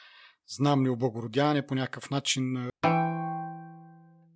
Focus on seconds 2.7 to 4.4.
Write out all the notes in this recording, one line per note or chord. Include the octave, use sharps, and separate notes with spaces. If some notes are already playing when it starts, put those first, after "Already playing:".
E3 C5 G5 C#6